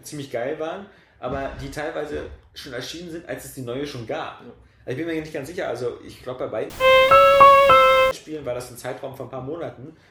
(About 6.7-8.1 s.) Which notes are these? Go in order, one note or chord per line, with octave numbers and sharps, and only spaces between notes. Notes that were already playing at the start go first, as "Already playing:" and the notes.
C5
C#5 E6
C#6
C5 E6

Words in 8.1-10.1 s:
Spielen war das ein Zeitraum von ein paar Monaten,